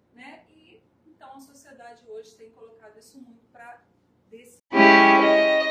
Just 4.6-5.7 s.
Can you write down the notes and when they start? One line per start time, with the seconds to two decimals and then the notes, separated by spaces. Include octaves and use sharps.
4.73 G#3 C#4 E4 G4
5.21 D#5